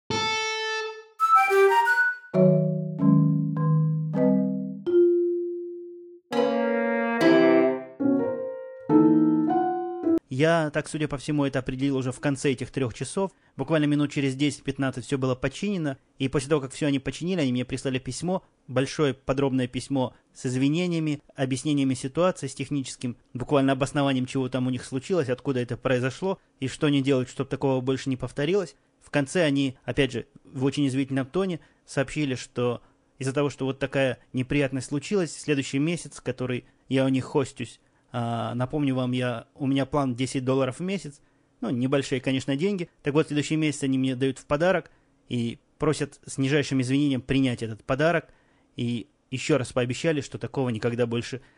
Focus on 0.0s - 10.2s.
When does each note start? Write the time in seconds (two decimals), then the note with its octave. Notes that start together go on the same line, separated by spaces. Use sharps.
0.11 A4
1.20 E6
1.35 G5
1.50 G4
1.70 A#5
1.86 F#6
2.34 D#3 F#3 F#4 C#5 E5
2.99 D#3 F#3 G#3 C#4
3.57 D#3
4.14 G3 C4 B4 D#5
4.87 F4
6.32 A#3 C#4 B4
7.21 C3 E3 E4
8.00 B2 C#4
8.19 A#4 C5
8.89 E3 A#3 D#4 A4
9.47 F4 F#5
10.03 E4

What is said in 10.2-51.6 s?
Я, так судя по всему, это определил уже в конце этих трех часов. Буквально минут через 10-15 все было починено. И после того, как все они починили, они мне прислали письмо, большое подробное письмо с извинениями, объяснениями ситуации, с техническим, буквально обоснованием, чего там у них случилось, откуда это произошло, и что они делают, чтобы такого больше не повторилось. В конце они, опять же, в очень извительном тоне сообщили, что из-за того, что вот такая неприятность случилась, следующий месяц, который я у них хостюсь, напомню вам, я, у меня план 10 долларов в месяц. Ну, небольшие, конечно, деньги. Так вот, в следующий месяц они мне дают в подарок и просят с нижайшим извинением принять этот подарок. И еще раз пообещали, что такого никогда больше